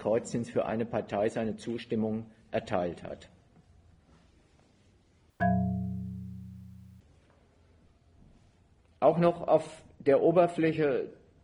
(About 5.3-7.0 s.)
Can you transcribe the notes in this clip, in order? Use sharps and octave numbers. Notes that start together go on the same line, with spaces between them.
F2 A#2 F#3 E5 F5 G#6